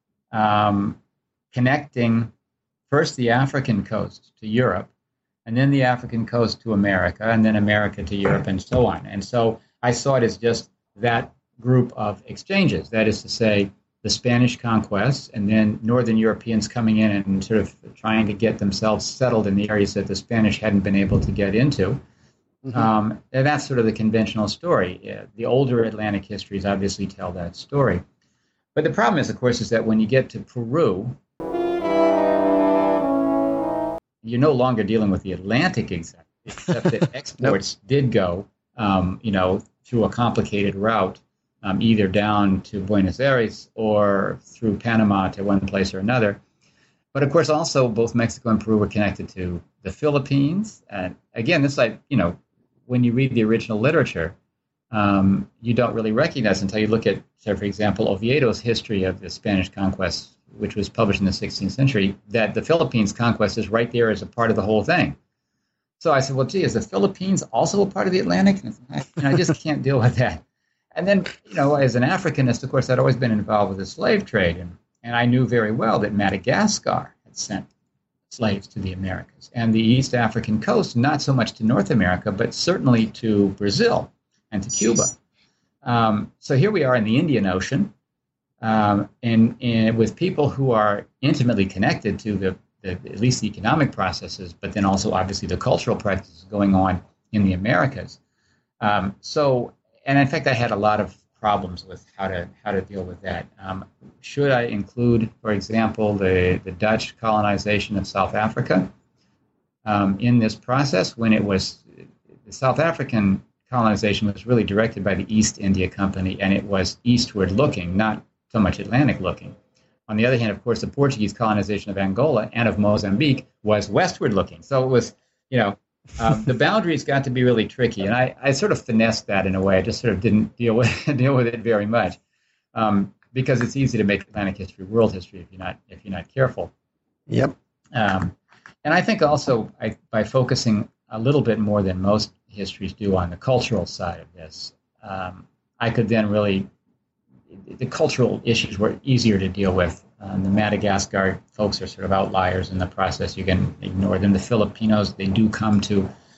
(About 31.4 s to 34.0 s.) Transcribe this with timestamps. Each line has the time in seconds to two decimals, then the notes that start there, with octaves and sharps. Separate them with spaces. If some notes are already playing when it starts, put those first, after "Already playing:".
Already playing: F#2 C#3 E3
31.50 F4
31.79 G2 E3 E4
32.09 D#4
32.38 D4
32.98 A2 E3 C#4
33.57 D#4